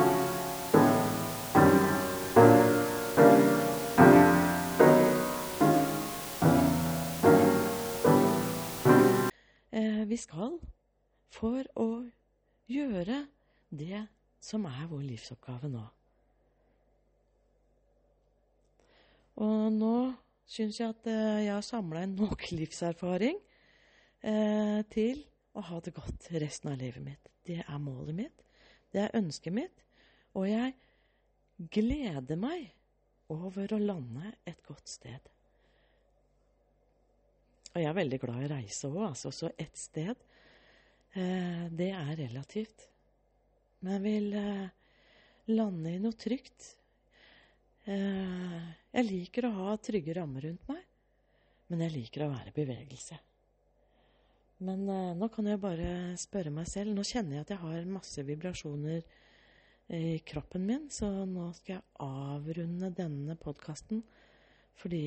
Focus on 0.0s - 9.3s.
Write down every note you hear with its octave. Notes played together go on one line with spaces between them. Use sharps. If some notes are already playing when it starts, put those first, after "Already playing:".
Already playing: C#3 F3 A3 C#4 F#4
A2 E3 G#3 B3
F#2 D#3 G3 C4
A#2 F#3 A#3 D4
C#3 E3 G3 A#3 D4
F2 C3 F3 A3 D4
D#3 F#3 B3 D#4
D#3 G#3 C#4 F4
E2 C#3 E3
G2 D#3 F#3 A#3 C#4
A2 E3 G3 B3
B2 G3 C4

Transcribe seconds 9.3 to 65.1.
eh, vi skal for å gjøre det som er vår livsoppgave nå. Og nå syns jeg at eh, jeg har samla en nok livserfaring eh, til å ha det godt resten av livet mitt. Det er målet mitt. Det er ønsket mitt. Og jeg gleder meg over å lande et godt sted. Og jeg er veldig glad i å reise òg, altså. Så ett sted, eh, det er relativt. Men jeg vil lande i noe trygt jeg liker å ha trygge rammer rundt meg, men jeg liker å være i bevegelse. Men eh, nå kan jeg bare spørre meg selv. Nå kjenner jeg at jeg har masse vibrasjoner i kroppen min, så nå skal jeg avrunde denne podkasten fordi